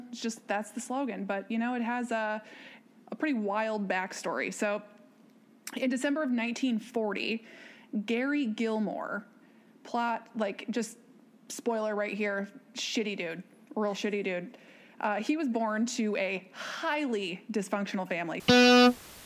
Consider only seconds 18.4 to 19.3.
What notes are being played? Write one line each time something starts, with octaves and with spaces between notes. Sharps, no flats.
B3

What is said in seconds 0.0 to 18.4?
It's just that's the slogan. But you know, it has a a pretty wild backstory. So in December of 1940, Gary Gilmore, plot like just spoiler right here, shitty dude, real shitty dude. Uh, he was born to a highly dysfunctional family.